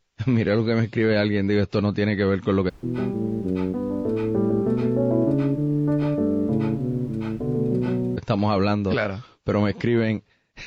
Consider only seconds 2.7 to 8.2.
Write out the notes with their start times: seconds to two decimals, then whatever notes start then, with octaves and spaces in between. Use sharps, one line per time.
2.83 B2 E3
2.98 G3
3.13 A2
3.44 F#2
3.74 G2 B3
3.90 D4
4.05 A2 A3
4.35 G3
4.50 G3
4.65 B2 A3
4.82 A3
4.96 C#4
5.11 E4
5.26 C#3 D4
5.57 D3
5.88 D4
6.02 D4
6.18 G2 A3
6.48 A2 C#3
6.79 B2
7.09 A2
7.40 B2 D3
7.55 A3
7.71 F#3
7.86 F#3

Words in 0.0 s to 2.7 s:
Mira lo que me escribe alguien, digo, esto no tiene que ver con lo que